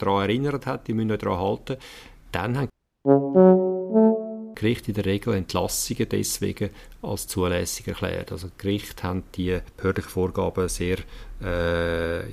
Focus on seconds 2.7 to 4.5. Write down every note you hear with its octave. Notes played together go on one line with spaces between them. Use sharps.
C#3
F#3
A3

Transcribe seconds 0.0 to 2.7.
daran erinnert hat, die müssen daran halten, dann haben